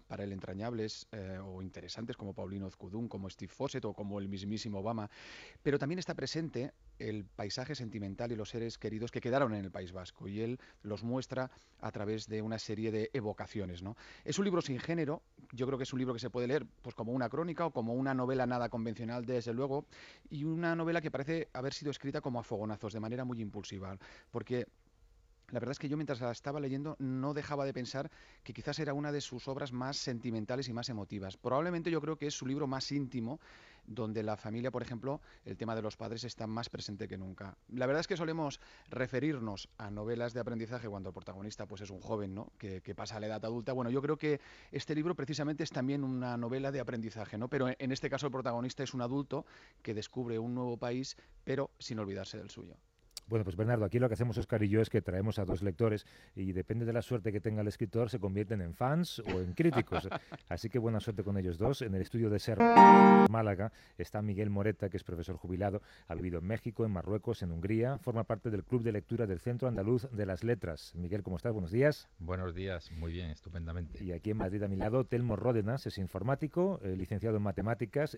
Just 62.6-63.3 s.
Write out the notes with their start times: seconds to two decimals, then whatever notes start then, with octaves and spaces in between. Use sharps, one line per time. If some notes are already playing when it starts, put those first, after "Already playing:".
Already playing: A#3
62.76 G3 A#5